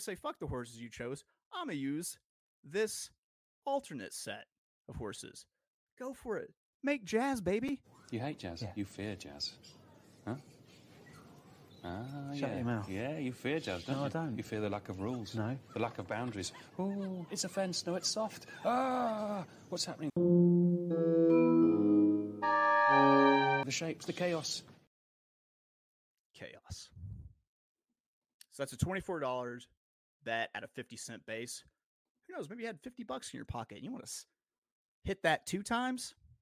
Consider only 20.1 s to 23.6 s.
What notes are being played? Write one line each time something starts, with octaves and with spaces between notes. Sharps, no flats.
F3
E3 G#4
B3 E4
G#2 D#4
D5 G#5 A#5
C#3 G5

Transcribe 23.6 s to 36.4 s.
The shapes, the chaos. Chaos. So that's a $24 bet at a 50 cent base. Who knows? Maybe you had 50 bucks in your pocket. and You want to hit that two times